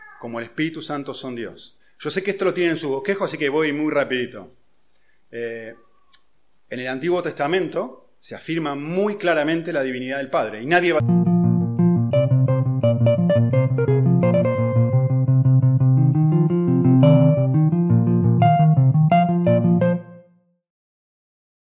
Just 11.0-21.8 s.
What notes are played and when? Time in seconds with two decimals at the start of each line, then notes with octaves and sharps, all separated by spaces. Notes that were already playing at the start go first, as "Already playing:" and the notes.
Already playing: A#2
11.09 F3
11.26 F3
11.44 A#2
11.61 A#2
11.79 F3
11.96 A#2
12.13 C3 D5
12.31 C3
12.48 C3 C5
12.66 C3
12.83 A#2 D5
13.00 A#2
13.06 D5
13.18 F3
13.30 D5
13.35 A#2
13.53 C3 C5
13.70 C3
13.78 A#4
13.88 C3 G#4
14.06 F3
14.23 A#2 C5
14.34 D5
14.40 A#2 C5
14.58 A#2
14.76 A#2
14.93 C3
15.10 C3
15.28 C3
15.45 C3
15.62 C3
15.80 C3
15.97 D#3
16.15 D#3
16.32 F3
16.50 F3
16.68 C3
16.85 C3
17.02 D#3 D5
17.19 D#3
17.37 C3
17.54 D#3
17.72 F3
17.90 A#2
18.07 F3
18.24 A#2
18.41 D#3 F5
18.59 D#3
18.77 C3
18.94 D#3
19.11 F3 F5
19.29 F3
19.47 A#2 D5
19.64 F3
19.81 F3 C5